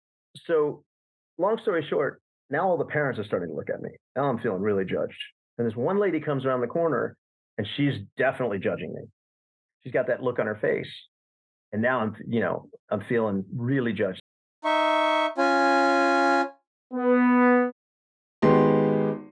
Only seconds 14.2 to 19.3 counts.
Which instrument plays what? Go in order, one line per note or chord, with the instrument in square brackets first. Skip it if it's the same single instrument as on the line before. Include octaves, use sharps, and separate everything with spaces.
[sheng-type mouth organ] D#4 E5 C#6
C#4 F4 G#5
[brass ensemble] B3
[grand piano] G#1 G#3 B3 G4 C6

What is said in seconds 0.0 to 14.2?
so, long story short, now all the parents are starting to look at me. Now I'm feeling really judged. And this one lady comes around the corner and she's definitely judging me. She's got that look on her face and now I'm, you know, I'm feeling really judged.